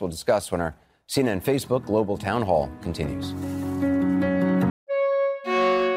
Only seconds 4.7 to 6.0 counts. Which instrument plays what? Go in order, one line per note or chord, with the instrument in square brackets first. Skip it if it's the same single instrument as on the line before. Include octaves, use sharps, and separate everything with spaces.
[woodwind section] C#5
[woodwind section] A#3 [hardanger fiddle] F#4 C#5